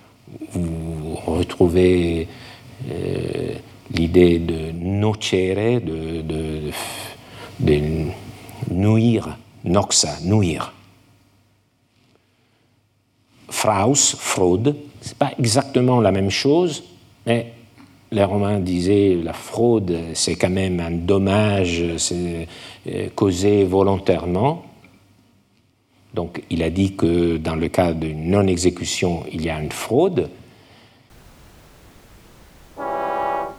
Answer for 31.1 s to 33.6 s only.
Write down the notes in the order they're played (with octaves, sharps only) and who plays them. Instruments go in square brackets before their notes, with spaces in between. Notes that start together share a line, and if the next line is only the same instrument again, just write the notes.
[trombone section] C#2 E3 G3 C#4